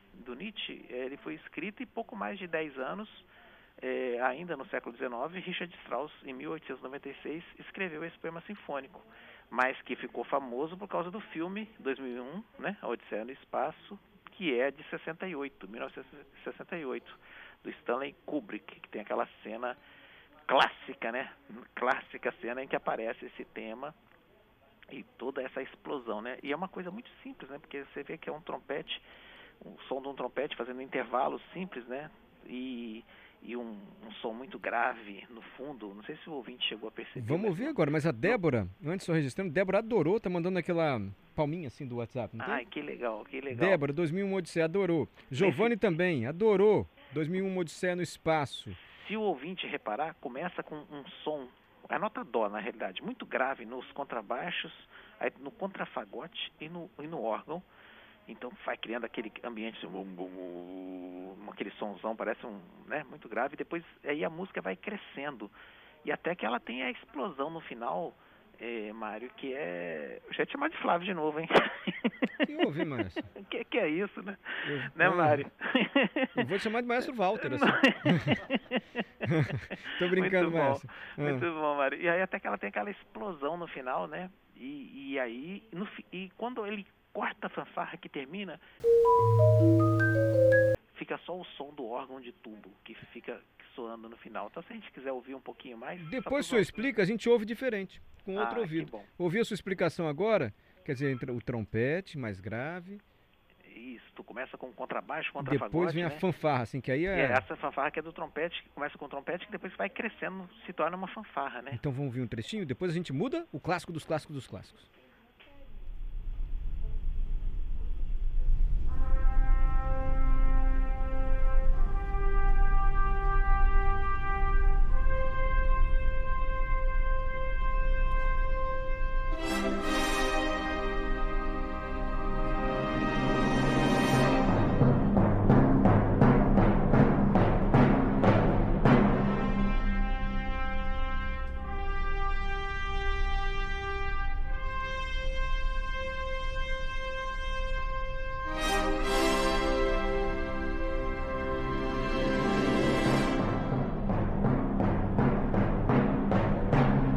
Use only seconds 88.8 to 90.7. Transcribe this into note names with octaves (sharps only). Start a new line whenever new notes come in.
A#4
B5
A2
D#5
E4
D#6
G6
C#5
C5
G#6